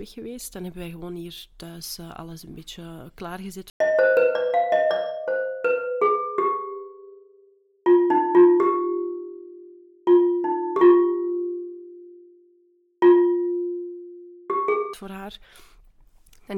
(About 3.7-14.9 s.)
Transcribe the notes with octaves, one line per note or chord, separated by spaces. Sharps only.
D#5
C5
B4
D5
F5
D#5
D5
C5
B4
G#4
G4
F4
D#4
F4
G4
F4
D#4
G4
F4
F4
G4
G#4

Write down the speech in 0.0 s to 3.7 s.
weg geweest. Dan hebben wij gewoon hier thuis uh, alles een beetje klaargezet